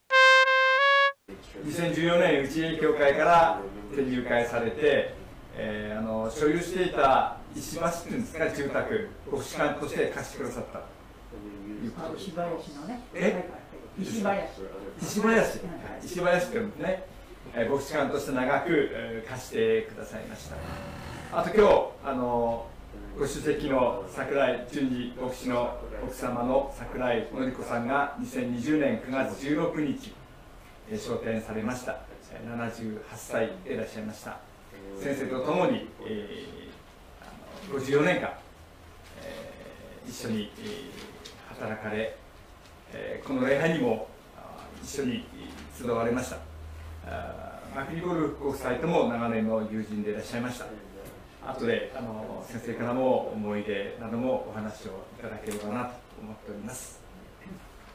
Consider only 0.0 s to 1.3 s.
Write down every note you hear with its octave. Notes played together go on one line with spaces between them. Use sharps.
C5
C5
C#5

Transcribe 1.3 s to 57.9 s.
2014年内江教会から 転入会されて、えーあの所有していた石橋っていうんですか住宅牧師館として貸してくださった。ということです石林のねえ？石林石林、石林。って言うんですね、えー牧師館として長く、えー貸してくださいました。あと今日あの ご出席の桜井淳二牧師の奥様の桜井典子さんが2020年9月16日、えー昇天されました。えー78歳でいらっしゃいました。先生と共に、えー あの54年間、えー一緒に、えー働かれえーこの礼拝にも一緒に集われました。あーマクニゴルフご夫妻とも長年の友人でいらっしゃいました。後であの先生からも思い出などもお話をいただければなと思っております。